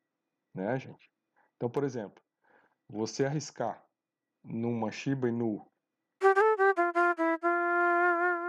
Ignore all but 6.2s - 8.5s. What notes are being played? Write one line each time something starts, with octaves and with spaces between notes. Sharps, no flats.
G4
G4
A4
G4
F4
F4
E4
F4